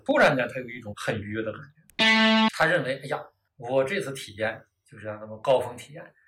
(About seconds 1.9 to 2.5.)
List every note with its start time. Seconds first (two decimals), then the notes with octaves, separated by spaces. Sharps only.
2.00 A3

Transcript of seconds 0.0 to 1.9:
突然间，他有一种很愉悦的感觉。